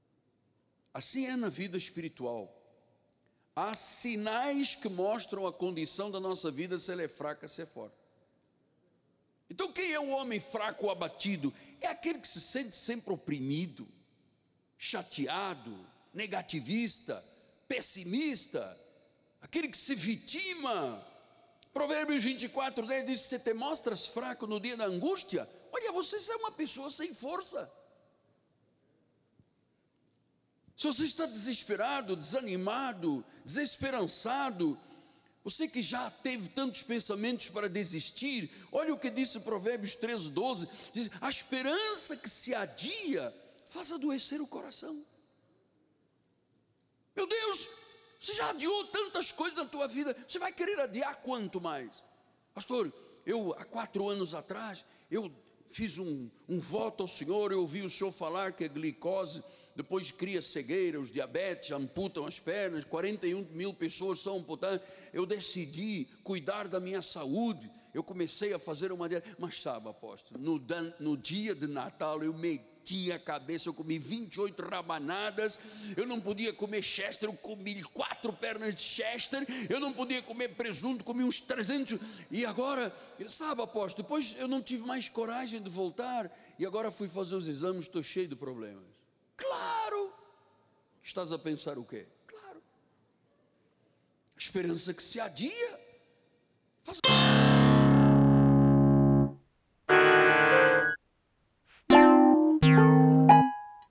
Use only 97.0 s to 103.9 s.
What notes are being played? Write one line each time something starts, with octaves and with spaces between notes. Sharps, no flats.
C#2 C5
A2 D3 D#3 F#4 F#6 G#6
C5
C4 D#4 F4 D5 A5
D#3 C4
A4
G#5 B5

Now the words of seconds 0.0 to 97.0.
Assim é na vida espiritual. Há sinais que mostram a condição da nossa vida, se ela é fraca, se é forte. Então, quem é o homem fraco ou abatido? É aquele que se sente sempre oprimido, chateado, negativista, pessimista, aquele que se vitima Provérbios 24, 10 diz: Se te mostras fraco no dia da angústia, olha, você é uma pessoa sem força. Se você está desesperado, desanimado, desesperançado, você que já teve tantos pensamentos para desistir, olha o que disse Provérbios 13, 12: diz, A esperança que se adia faz adoecer o coração. Meu Deus, você já adiou tantas coisas na tua vida, você vai querer adiar quanto mais? Pastor, eu há quatro anos atrás, eu fiz um, um voto ao Senhor, eu ouvi o Senhor falar que a glicose depois cria cegueira, os diabetes amputam as pernas, 41 mil pessoas são amputadas. Eu decidi cuidar da minha saúde, eu comecei a fazer uma dieta, mas sabe, apóstolo, no, no dia de Natal eu meti tinha cabeça, eu comi 28 rabanadas, eu não podia comer chester, eu comi quatro pernas de chester, eu não podia comer presunto, comi uns 300, e agora, sabe apóstolo, depois eu não tive mais coragem de voltar, e agora fui fazer os exames, estou cheio de problemas. Claro! Estás a pensar o quê? Claro. A esperança que se adia faz